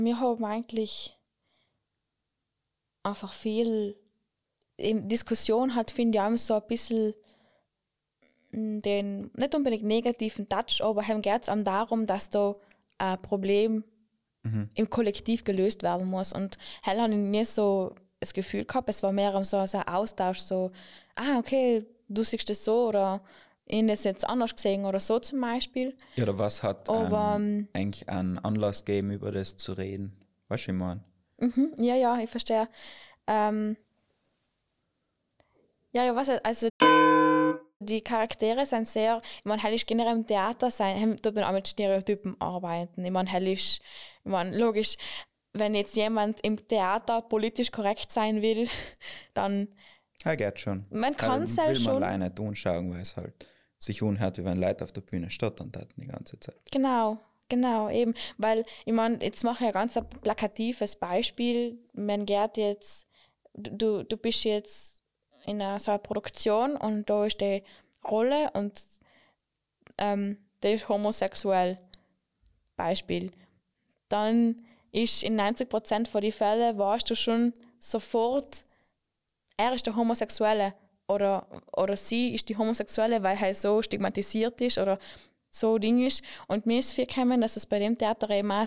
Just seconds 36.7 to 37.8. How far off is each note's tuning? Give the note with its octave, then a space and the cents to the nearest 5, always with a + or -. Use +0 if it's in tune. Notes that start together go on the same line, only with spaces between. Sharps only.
D#3 +0 B4 +45